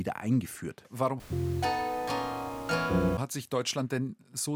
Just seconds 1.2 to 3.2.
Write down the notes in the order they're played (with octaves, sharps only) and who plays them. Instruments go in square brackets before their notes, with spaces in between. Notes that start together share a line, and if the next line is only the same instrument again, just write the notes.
[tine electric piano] F2 C3 F4
[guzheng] B3 D#4 A4 [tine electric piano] F#5
[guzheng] A#2 C#4 D#4
[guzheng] E3 B3 C#4 [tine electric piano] F6
[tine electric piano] B1 F#2 F3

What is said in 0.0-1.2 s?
wieder eingeführt. Warum